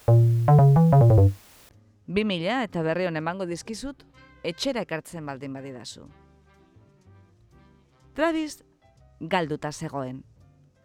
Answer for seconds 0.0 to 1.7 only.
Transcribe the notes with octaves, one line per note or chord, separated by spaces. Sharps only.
A#2
D3
C#3
E3
C#3
A#2
A2
G2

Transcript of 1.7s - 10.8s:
bi mila eta berri hon emango dizkizut, etxera ekartzen baldin badidazu. Travis galduta zegoen.